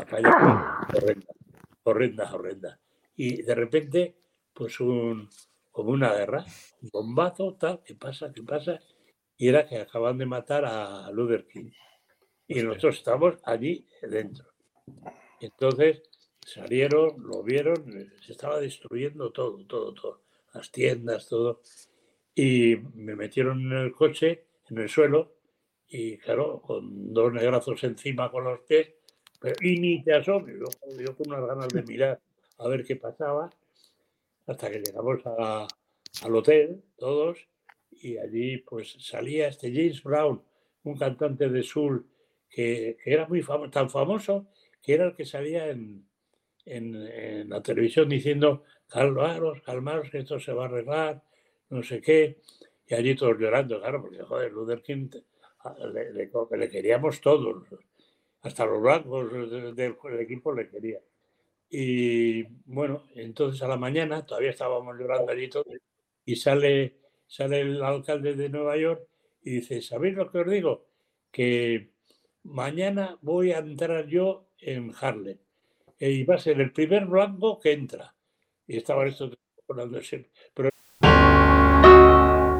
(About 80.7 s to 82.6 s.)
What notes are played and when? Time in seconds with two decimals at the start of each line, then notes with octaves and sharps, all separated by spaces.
81.03 G1 D2 C#4 F7
81.84 F#4 D#5 D#6 E6